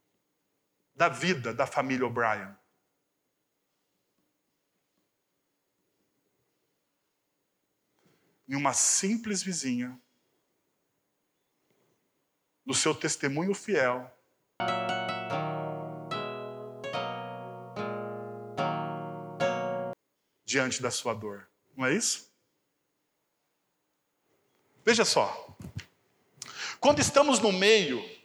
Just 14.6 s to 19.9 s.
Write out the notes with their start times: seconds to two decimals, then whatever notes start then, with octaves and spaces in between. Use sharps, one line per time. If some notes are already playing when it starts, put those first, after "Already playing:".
Already playing: A#2 F#3 A#3 F#5
14.68 E5
14.89 F#5
15.08 E5
15.30 D#3 F#3 A#3
16.11 B2 G#3 E5
16.84 C#5
16.93 B2 F#3 A#3 D#5
17.76 A#2 G#3
18.57 D#3 F#3 A#3
19.40 B2 F#3 A#3 C#5